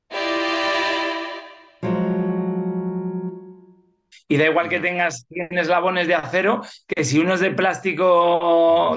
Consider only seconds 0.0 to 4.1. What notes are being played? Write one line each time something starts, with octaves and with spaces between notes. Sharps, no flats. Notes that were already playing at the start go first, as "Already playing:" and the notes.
E4 F4 G4 D5 D#5
F3 F#3 G#3